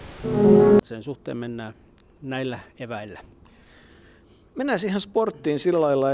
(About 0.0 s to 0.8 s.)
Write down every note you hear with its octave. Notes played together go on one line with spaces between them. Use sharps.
B2 A3
G#3
F#3
G#3
F#3 A3 C#4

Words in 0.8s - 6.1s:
sen suhteen mennään näillä eväillä. Mennään ihan sporttiin sillä lailla,